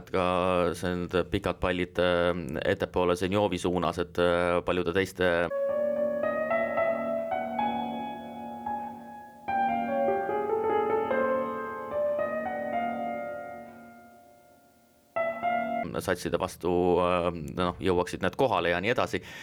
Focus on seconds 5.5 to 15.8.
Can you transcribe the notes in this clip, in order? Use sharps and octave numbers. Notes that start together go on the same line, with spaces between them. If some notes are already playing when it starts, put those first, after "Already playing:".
Already playing: C#5
D5
D5
D#5
E5
E5
F#5
G#5
G#5
G5
F5
C#5
G4
G#4
A4
A4
G#4
A4
C5
D5
D#5
F#5
F5
E5
F5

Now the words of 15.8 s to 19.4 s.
satside vastu äh, noh, jõuaksid need kohale ja nii edasi.